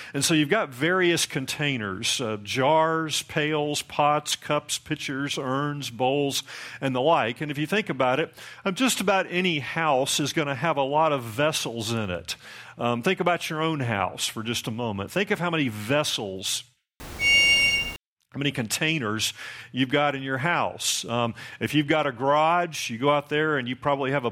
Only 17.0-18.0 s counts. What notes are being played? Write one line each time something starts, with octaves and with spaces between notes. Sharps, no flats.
C#7 F7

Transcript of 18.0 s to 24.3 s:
how many containers you've got in your house. Um, if you've got a garage, you go out there and you probably have a